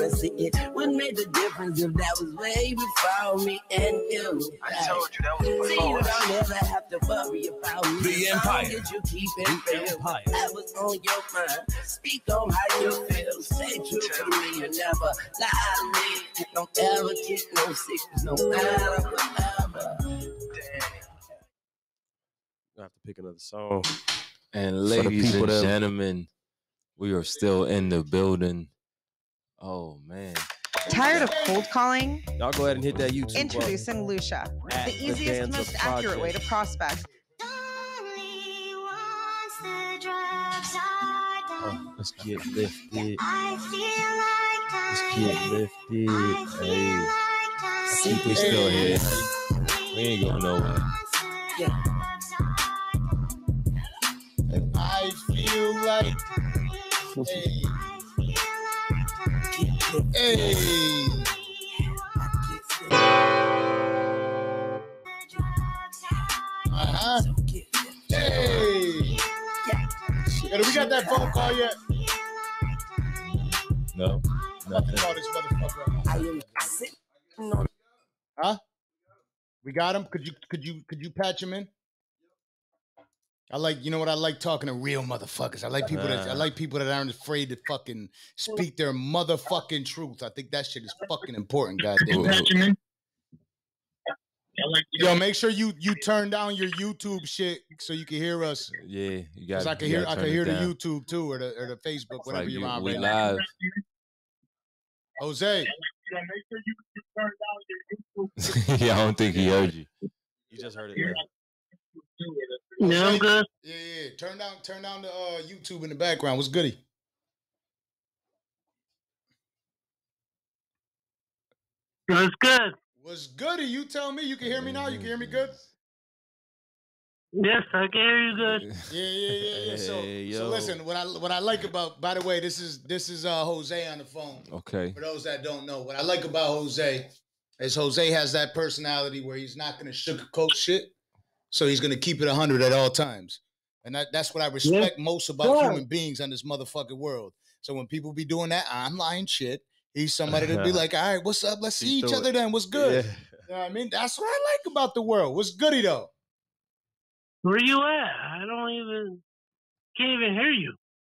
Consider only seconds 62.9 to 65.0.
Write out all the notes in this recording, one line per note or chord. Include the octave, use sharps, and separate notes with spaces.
A2 C3 B4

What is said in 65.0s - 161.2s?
uh huh, hey. Yo, do we got that phone call yet? No. Fucking Nothing. call this motherfucker. I am sitting on Huh? We got him. Could you could you could you patch him in? I like you know what I like talking to real motherfuckers. I like people that I like people that aren't afraid to fucking speak their motherfucking truth. I think that shit is fucking important, goddamn. it. Yo, make sure you you turn down your YouTube shit so you can hear us. Yeah, you got. I can hear I can hear the YouTube too or the or the Facebook It's whatever like you're you- on we right now. Jose, yeah, I don't think he heard you. You just heard it. now. Yeah, I'm good. yeah, yeah. Turn down turn down the uh, YouTube in the background. What's goody? That's good. What's goody? You tell me. You can hear me now. You can hear me good. Yes, I can hear you good. Yeah, yeah, yeah, yeah. So, Hey, so yo. listen. What I what I like about, by the way, this is this is uh Jose on the phone. Okay. For those that don't know, what I like about Jose is Jose has that personality where he's not going to sugarcoat shit, so he's going to keep it hundred at all times, and that, that's what I respect most about Yeah. human beings on this motherfucking world. So when people be doing that online shit, he's somebody to be like, "All right, what's up? Let's see See each other it. then. What's good?" Yeah. You know what I mean? That's what I like about the world. What's goody though? Where you at? I don't even can't even hear you.